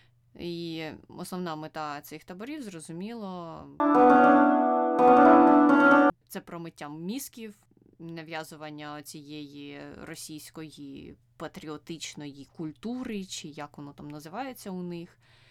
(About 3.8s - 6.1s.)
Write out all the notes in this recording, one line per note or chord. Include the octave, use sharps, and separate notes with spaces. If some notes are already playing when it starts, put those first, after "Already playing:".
Already playing: D4 E4
B3
C#4
D4
B3
C#4
D4
E4
D4
C#4
C#4
D4